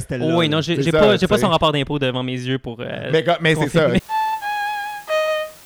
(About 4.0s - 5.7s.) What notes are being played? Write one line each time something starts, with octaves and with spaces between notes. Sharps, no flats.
A5
G#5
D#5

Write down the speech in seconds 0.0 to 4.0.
Stella. Oui, non, j'ai c'est pas, j'ai pas son rapport d'impôt devant mes yeux pour. euh, Mais, mais c'est ça, confirmer.